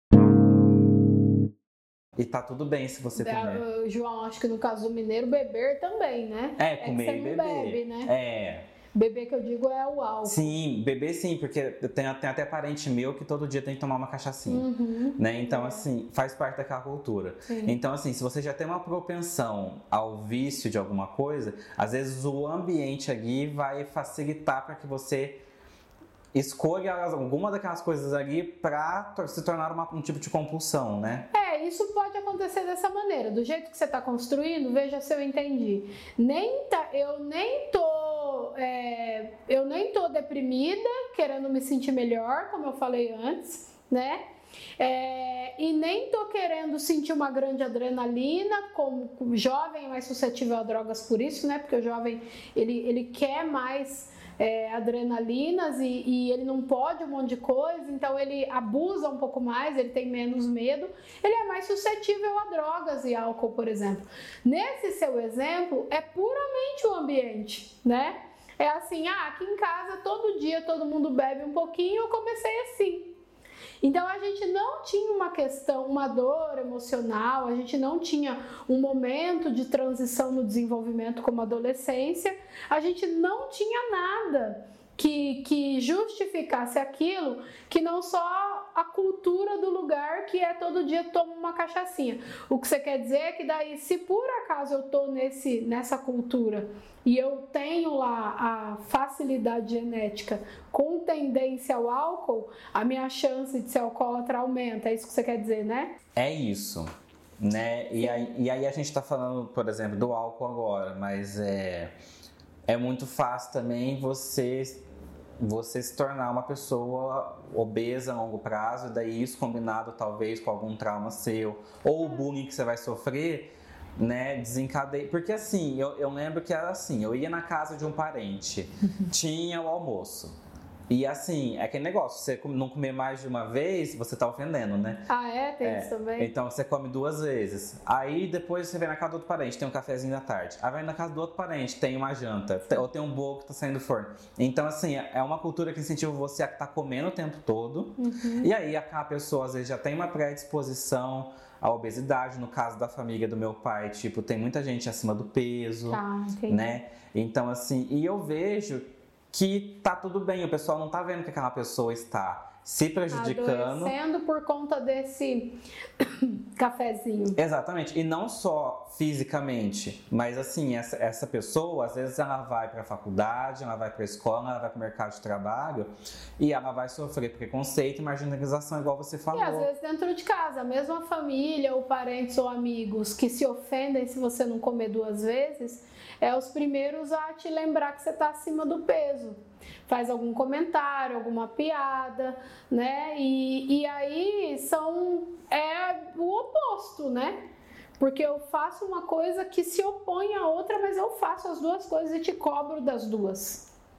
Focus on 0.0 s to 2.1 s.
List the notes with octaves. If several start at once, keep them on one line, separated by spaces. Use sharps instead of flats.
G#2 C#3 A#3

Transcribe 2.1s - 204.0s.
E tá tudo bem se você da, comer. João, acho que no caso do mineiro, beber também, né? É, comer é e beber. Bebe, né? É. Beber que eu digo é o álcool. Sim, beber sim, porque tem, tem até parente meu que todo dia tem que tomar uma cachaçinha. Uhum, né? Então, é. assim, faz parte daquela cultura. Sim. Então, assim, se você já tem uma propensão ao vício de alguma coisa, às vezes o ambiente ali vai facilitar para que você escolha alguma daquelas coisas ali para se tornar uma, um tipo de compulsão, né? É, isso pode acontecer dessa maneira. Do jeito que você está construindo, veja se eu entendi. Nem tá, eu nem tô, é, eu nem tô deprimida, querendo me sentir melhor, como eu falei antes, né? É, e nem tô querendo sentir uma grande adrenalina, como o jovem é mais suscetível a drogas por isso, né? Porque o jovem ele, ele quer mais é, adrenalinas e, e, ele não pode um monte de coisa, então ele abusa um pouco mais, ele tem menos medo, ele é mais suscetível a drogas e álcool, por exemplo. Nesse seu exemplo, é puramente o ambiente, né? É assim, ah, aqui em casa todo dia todo mundo bebe um pouquinho, eu comecei assim. Então a gente não tinha uma questão, uma dor emocional, a gente não tinha um momento de transição no desenvolvimento como adolescência, a gente não tinha nada que, que justificasse aquilo que não só a cultura do lugar que é todo dia toma uma cachaçinha. O que você quer dizer é que daí, se por acaso eu tô nesse, nessa cultura e eu tenho lá a facilidade genética com tendência ao álcool, a minha chance de ser alcoólatra aumenta. É isso que você quer dizer, né? É isso. Né? E aí, e aí a gente está falando, por exemplo, do álcool agora, mas é, é muito fácil também você você se tornar uma pessoa obesa a longo prazo, daí isso combinado talvez com algum trauma seu, ou o bullying que você vai sofrer, né, desencadeia. Porque assim, eu, eu lembro que era assim, eu ia na casa de um parente, tinha o almoço. E assim, é aquele negócio, você não comer mais de uma vez, você tá ofendendo, né? Ah, é? Tem é. isso também? Então você come duas vezes. Aí depois você vem na casa do outro parente, tem um cafezinho da tarde. Aí vai na casa do outro parente, tem uma janta. Ou tem um bolo que tá saindo do forno. Então, assim, é uma cultura que incentiva você a estar tá comendo o tempo todo. Uhum. E aí a pessoa às vezes já tem uma predisposição à obesidade. No caso da família do meu pai, tipo, tem muita gente acima do peso, tá, né? Então, assim, e eu vejo que tá tudo bem, o pessoal não tá vendo que aquela pessoa está se prejudicando. Adoecendo por conta desse cafezinho. Exatamente. E não só fisicamente, mas assim, essa, essa pessoa, às vezes ela vai para a faculdade, ela vai para a escola, ela vai para o mercado de trabalho e ela vai sofrer preconceito e marginalização, igual você falou. E às vezes dentro de casa, mesmo a família, ou parentes ou amigos que se ofendem se você não comer duas vezes, é os primeiros a te lembrar que você está acima do peso. Faz algum comentário, alguma piada, né? E, e aí são é o oposto, né? Porque eu faço uma coisa que se opõe à outra, mas eu faço as duas coisas e te cobro das duas,